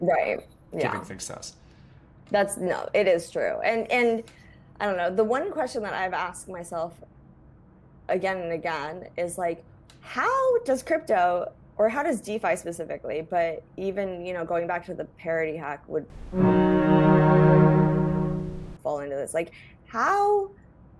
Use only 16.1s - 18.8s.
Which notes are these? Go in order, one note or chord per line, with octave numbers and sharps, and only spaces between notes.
D#3 F#3